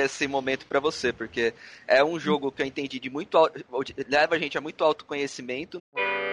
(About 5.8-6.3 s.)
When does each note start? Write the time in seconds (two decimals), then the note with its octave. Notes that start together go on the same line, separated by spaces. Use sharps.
5.96 C#3 G3 B3 B4